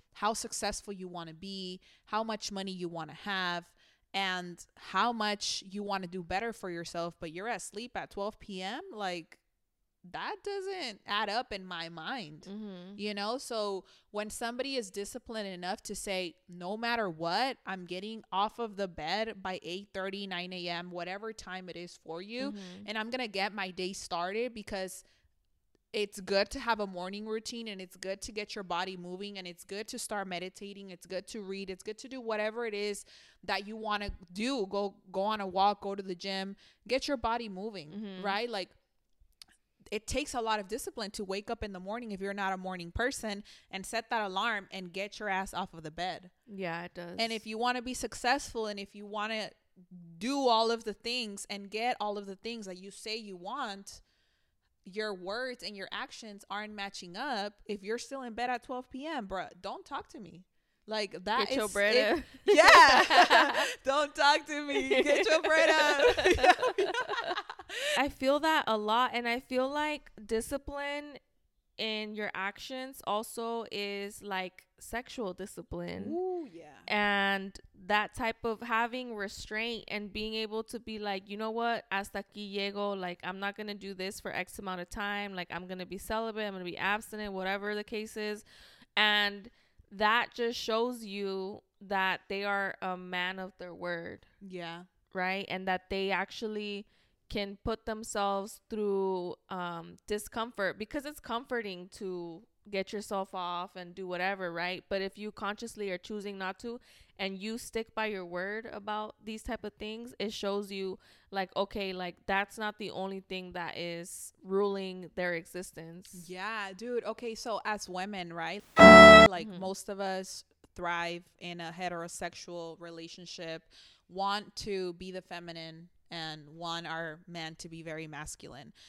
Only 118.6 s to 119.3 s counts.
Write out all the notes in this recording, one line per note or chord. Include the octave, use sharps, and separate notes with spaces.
D2 D3 F#3 A3 E5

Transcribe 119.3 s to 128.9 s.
Like most of us thrive in a heterosexual relationship, want to be the feminine and one are meant to be very masculine.